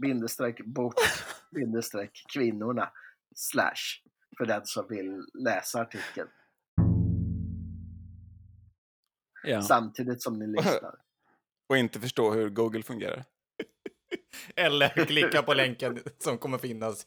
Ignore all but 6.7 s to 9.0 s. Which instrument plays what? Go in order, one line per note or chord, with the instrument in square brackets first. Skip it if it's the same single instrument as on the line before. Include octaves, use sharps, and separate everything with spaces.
[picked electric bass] A1 F2 A2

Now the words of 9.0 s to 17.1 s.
ja. samtidigt som ni lyssnar. Och inte förstå hur Google fungerar. Eller klicka på länken som kommer finnas